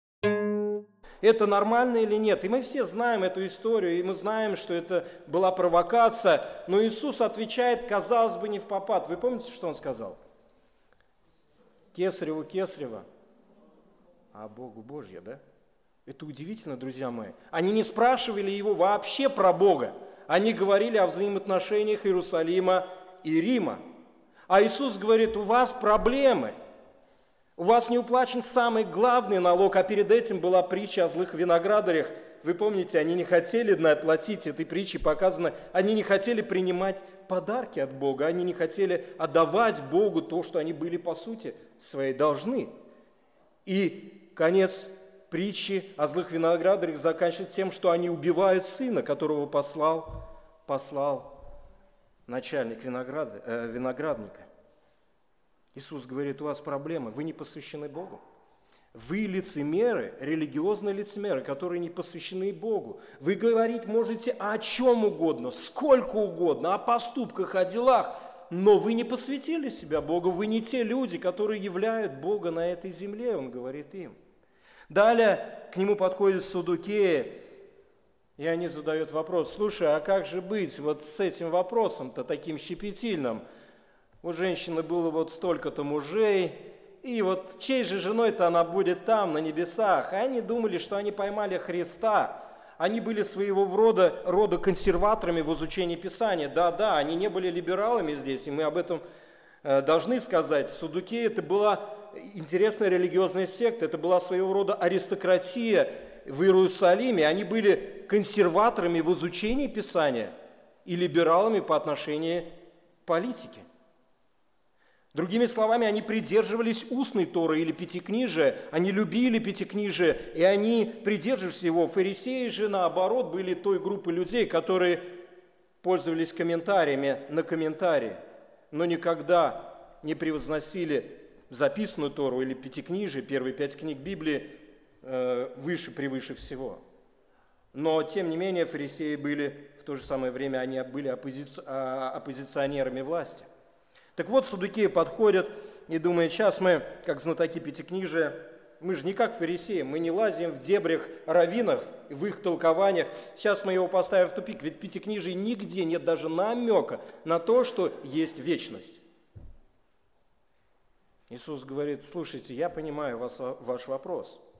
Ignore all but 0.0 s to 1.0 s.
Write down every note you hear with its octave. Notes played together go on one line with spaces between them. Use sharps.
G#3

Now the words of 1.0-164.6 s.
Это нормально или нет? И мы все знаем эту историю, и мы знаем, что это была провокация. Но Иисус отвечает, казалось бы, не в попад. Вы помните, что Он сказал? Кесареву Кесарева, а Богу Божье, да? Это удивительно, друзья мои. Они не спрашивали его вообще про Бога. Они говорили о взаимоотношениях Иерусалима и Рима. А Иисус говорит, у вас проблемы. У вас не уплачен самый главный налог, а перед этим была притча о злых виноградарях. Вы помните, они не хотели платить, этой притчей показано, они не хотели принимать подарки от Бога, они не хотели отдавать Богу то, что они были по сути своей должны. И конец притчи о злых виноградарях заканчивается тем, что они убивают сына, которого послал, послал начальник винограда, э, виноградника. Иисус говорит, у вас проблемы, вы не посвящены Богу. Вы лицемеры, религиозные лицемеры, которые не посвящены Богу. Вы говорить можете о чем угодно, сколько угодно, о поступках, о делах, но вы не посвятили себя Богу, вы не те люди, которые являют Бога на этой земле, он говорит им. Далее к нему подходит Судукея, и они задают вопрос, слушай, а как же быть вот с этим вопросом-то таким щепетильным? У женщины было вот столько-то мужей, и вот чьей же женой-то она будет там, на небесах? И они думали, что они поймали Христа. Они были своего рода, рода консерваторами в изучении Писания. Да-да, они не были либералами здесь, и мы об этом э, должны сказать. Судуке это была интересная религиозная секта, это была своего рода аристократия, в Иерусалиме, они были консерваторами в изучении Писания и либералами по отношению к политике. Другими словами, они придерживались устной Торы или Пятикнижия, они любили Пятикнижие, и они придерживались его. Фарисеи же, наоборот, были той группой людей, которые пользовались комментариями на комментарии, но никогда не превозносили записанную Тору или Пятикнижие, первые пять книг Библии, выше, превыше всего. Но, тем не менее, фарисеи были, в то же самое время, они были оппози... А, оппозиционерами власти– так вот, судуки подходят и думают, сейчас мы, как знатоки Пятикнижия, мы же не как фарисеи, мы не лазим в дебрях раввинов, в их толкованиях. Сейчас мы его поставим в тупик, ведь в Пятикнижии нигде нет даже намека на то, что есть вечность. Иисус говорит, слушайте, я понимаю вас, ваш вопрос.